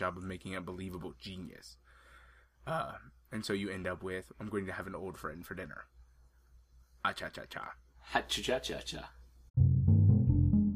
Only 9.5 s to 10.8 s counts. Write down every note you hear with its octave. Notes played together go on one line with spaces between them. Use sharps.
F#2 C3
G2 D#3 A3
B2 G#3
F1 D4
G#3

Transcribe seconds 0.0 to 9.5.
job of making a believable genius. Uh, and so you end up with, I'm going to have an old friend for dinner. Ah cha cha cha Ha cha cha cha cha.